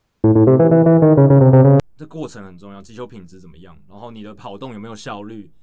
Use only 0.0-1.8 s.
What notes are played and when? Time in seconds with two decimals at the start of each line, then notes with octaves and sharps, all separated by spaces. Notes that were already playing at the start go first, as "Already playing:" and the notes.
0.24 A2
0.35 A2
0.47 C3
0.60 E3
0.71 E3
0.86 E3
1.02 D#3
1.17 C#3
1.30 C#3
1.41 C3
1.53 C3
1.64 C#3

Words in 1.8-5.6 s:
这过程很重要，击球品质怎么样？然后你的跑动有没有效率？